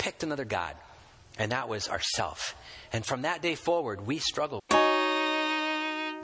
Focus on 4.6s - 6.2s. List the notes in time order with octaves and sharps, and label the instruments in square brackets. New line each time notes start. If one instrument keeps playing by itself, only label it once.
[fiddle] D#4 [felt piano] F#4 D#5 G#5 [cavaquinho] C#5